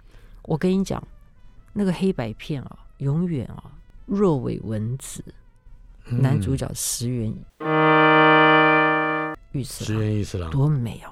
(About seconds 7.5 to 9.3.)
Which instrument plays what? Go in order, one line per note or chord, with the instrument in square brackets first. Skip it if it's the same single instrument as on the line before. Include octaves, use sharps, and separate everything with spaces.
[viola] D#3 D5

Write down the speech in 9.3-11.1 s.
裕次郎，石原裕次郎多美啊！